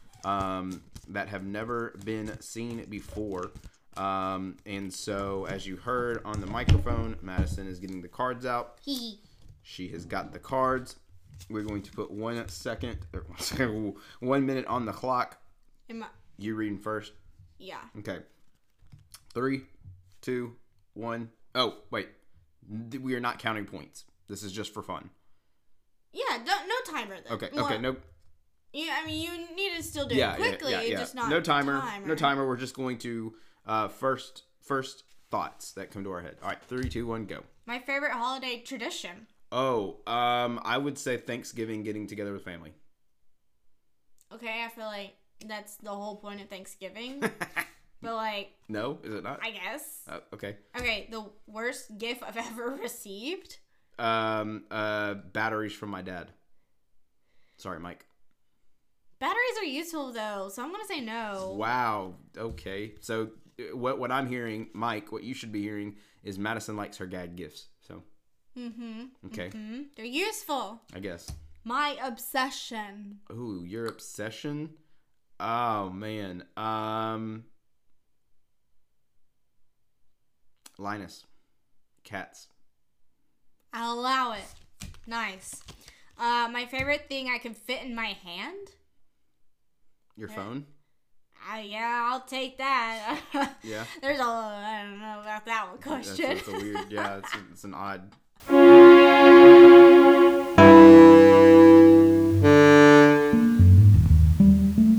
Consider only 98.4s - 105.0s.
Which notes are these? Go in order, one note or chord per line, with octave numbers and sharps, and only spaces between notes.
C#4 F4
G2 E3 E4
D3
A#3
F#2
G#2
D#1
D#2
G3
A3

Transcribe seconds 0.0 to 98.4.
um, that have never been seen before. Um, and so, as you heard on the microphone, Madison is getting the cards out. She has got the cards. We're going to put one second, or one minute on the clock. Am I- You reading first? yeah. Okay. Three, two, one. Oh, wait. We are not counting points. This is just for fun. Yeah. No timer then. Okay. Well, Okay. No. Yeah. I mean, you need to still do Yeah. it yeah, quickly. Yeah. Yeah. Just not no timer, timer. No timer. We're just going to uh, first first thoughts that come to our head. All right. Three, two, one, go. My favorite holiday tradition. Oh, um, I would say Thanksgiving, getting together with family. Okay, I feel like that's the whole point of Thanksgiving. but like, no, is it not? I guess. Uh, okay. Okay, the worst gift I've ever received. Um, uh, batteries from my dad. Sorry, Mike. Batteries are useful though, so I'm gonna say no. Wow. Okay. So uh, what what I'm hearing, Mike, what you should be hearing is Madison likes her gag gifts. Mm-hmm. okay, hmm They're useful. I guess. My obsession. Ooh, your obsession. Oh man. Um Linus. Cats. I'll allow it. Nice. Uh, my favorite thing I can fit in my hand. Your phone? Uh, yeah, I'll take that. Yeah. There's a I don't know about that one That's, question. that's a weird yeah, it's, it's an odd